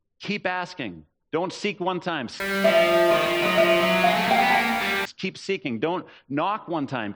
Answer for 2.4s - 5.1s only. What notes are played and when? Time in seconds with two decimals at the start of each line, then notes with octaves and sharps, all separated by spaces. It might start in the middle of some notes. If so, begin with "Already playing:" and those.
Already playing: G3
2.64 F3 E5
3.11 D#3 D#5
3.27 F3
3.42 F#3 D#5
3.58 F3 E5
3.81 F#3
4.04 G#3 F5
4.16 A3
4.28 A#3 G5
4.39 B3 G#5
4.50 A#3 A5
4.81 G3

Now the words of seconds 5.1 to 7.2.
Keep seeking. Don't knock one time.